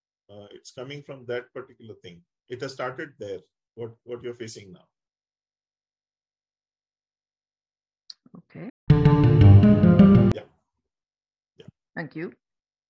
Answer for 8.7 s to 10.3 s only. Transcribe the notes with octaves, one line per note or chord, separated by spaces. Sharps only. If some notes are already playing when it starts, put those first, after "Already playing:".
D3
D3
A#2
G2
G#3
F3
G3
A#2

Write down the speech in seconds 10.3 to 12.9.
Yeah. Yeah. Thank you.